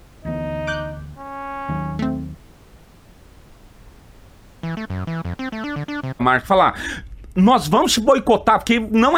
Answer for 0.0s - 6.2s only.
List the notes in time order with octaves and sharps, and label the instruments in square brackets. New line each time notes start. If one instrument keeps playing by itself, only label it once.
[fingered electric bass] D2 E3 B3 [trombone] D#4
[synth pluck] D6 F#6 G6
[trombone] C#4
[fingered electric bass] D#2 D#3 F#3
[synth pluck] A3 C4
[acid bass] E3
A3
F#2
E3
F2
C4
A3
D4
D3
D4
C3